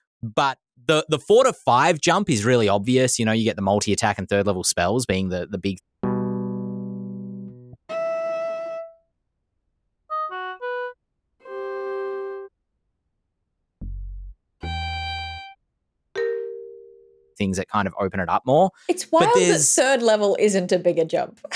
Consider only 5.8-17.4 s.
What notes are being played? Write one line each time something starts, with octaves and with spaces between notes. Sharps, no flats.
B2 G3
E5
D#5
F#4
B4
G4 C5
F#1
E2 G5
G4 A#4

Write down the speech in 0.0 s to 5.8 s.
But the the four to five jump is really obvious. You know, you get the multi attack and third level spells being the the big